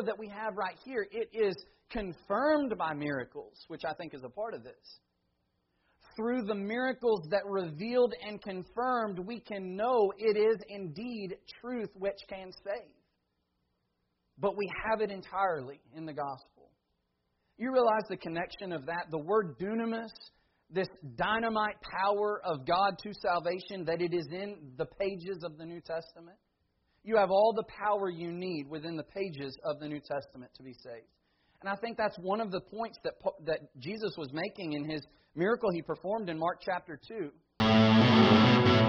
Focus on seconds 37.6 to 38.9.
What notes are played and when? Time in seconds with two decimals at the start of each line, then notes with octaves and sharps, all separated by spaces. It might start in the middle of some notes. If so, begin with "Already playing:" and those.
Already playing: A2
38.01 B2
38.11 A2
38.22 G#2
38.33 A2
38.43 B2
38.65 A2